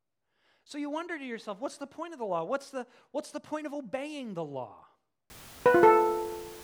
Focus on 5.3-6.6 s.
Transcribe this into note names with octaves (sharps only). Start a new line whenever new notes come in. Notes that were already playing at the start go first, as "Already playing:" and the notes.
B4
F4
A4